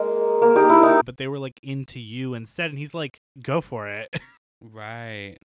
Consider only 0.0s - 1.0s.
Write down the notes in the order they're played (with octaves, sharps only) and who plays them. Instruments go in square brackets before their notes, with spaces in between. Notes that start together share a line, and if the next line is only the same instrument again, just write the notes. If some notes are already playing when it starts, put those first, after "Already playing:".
Already playing: [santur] G#3 A#3
A#3
D#4 G4
E4
D#4